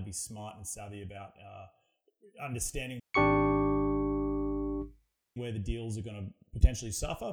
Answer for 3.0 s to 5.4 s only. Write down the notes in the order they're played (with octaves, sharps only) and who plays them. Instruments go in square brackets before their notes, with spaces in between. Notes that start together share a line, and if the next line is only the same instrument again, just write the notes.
[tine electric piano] G#1 D4 G4 C#6 C#7